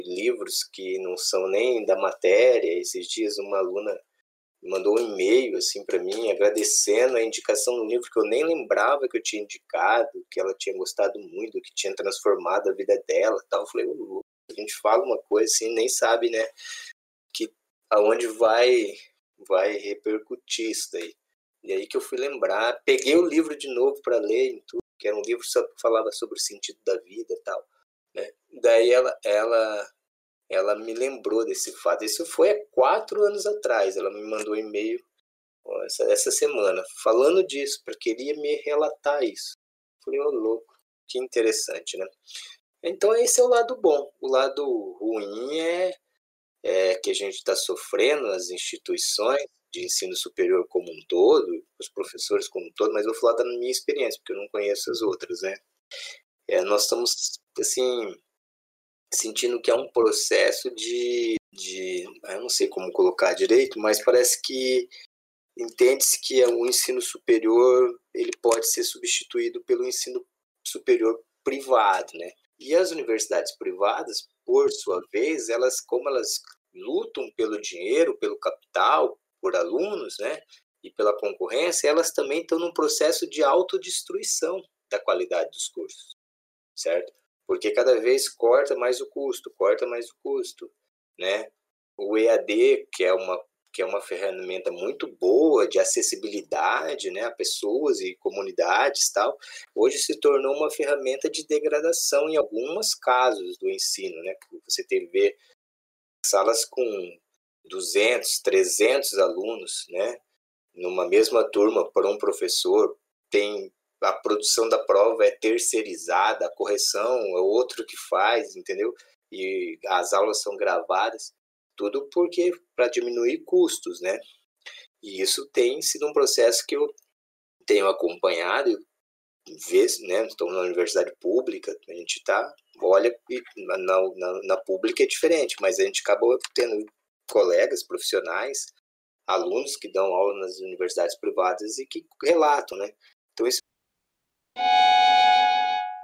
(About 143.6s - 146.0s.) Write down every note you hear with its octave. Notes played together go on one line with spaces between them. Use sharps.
F#5 G#5